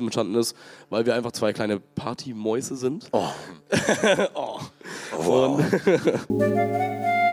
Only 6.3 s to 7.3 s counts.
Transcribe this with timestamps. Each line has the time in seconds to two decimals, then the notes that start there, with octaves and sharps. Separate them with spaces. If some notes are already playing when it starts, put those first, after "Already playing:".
Already playing: A2 G#3 C#4 F#4
6.39 D5
6.55 F5
6.73 F5
6.79 F#5
7.03 F5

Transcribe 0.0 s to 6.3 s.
entstanden ist, weil wir einfach zwei kleine Partymäuse sind. Oh. oh. Wow.